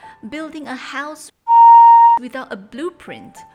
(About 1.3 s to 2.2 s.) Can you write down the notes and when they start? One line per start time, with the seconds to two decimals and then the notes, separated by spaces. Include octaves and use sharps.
1.47 A#5